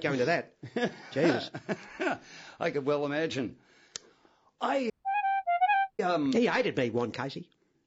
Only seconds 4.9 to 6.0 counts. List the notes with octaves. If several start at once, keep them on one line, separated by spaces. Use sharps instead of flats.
G5
G#5
G5
F5
F#5
G#5
G5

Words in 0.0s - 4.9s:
go into that. Jesus. I could well imagine. I